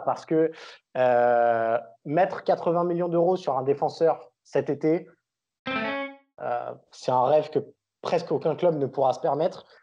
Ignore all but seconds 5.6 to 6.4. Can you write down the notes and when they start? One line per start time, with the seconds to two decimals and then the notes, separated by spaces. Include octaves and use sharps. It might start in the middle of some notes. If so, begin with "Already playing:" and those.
5.67 C4
5.76 A3
5.84 C#4